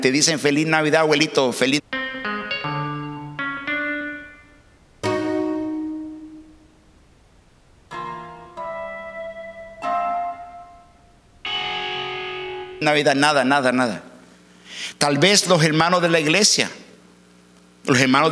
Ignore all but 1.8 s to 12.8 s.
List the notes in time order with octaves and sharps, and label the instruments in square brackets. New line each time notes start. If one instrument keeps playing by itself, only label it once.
[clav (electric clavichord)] C4
G#3
C#5
D3
C#4
D4
[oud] D#4 F#4
[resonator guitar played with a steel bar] E3 A#3 F4
[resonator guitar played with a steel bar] G3 [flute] E5
[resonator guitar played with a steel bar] G#3 C4 A5 [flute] F5
[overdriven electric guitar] F#4 G#4